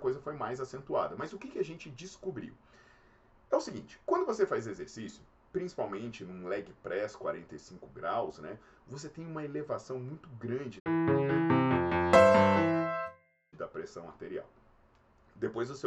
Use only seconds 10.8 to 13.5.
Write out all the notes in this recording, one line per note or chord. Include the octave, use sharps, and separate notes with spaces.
E3
C#3
E3
C3
F2
F2
G2 C5 E5
G2
E3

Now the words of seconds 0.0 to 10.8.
coisa foi mais acentuada. Mas o que, que a gente descobriu? É o seguinte, quando você faz exercício, principalmente num leg press 45 graus, né, você tem uma elevação muito grande